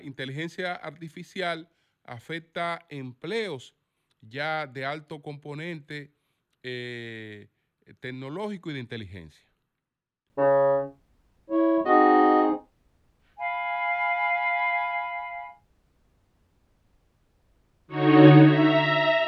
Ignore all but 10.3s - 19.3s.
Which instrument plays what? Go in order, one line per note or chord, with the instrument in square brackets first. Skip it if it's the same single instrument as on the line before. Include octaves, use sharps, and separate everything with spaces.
[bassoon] C#3
[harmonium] E4 C#5
[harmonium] C4 D#4 G#4 [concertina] F#4 D#5
[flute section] F5 G#5 B5
[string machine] D3 D#4 F#4 C#5
E5 A#5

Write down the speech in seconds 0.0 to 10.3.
inteligencia artificial afecta empleos ya de alto componente eh, tecnológico y de inteligencia.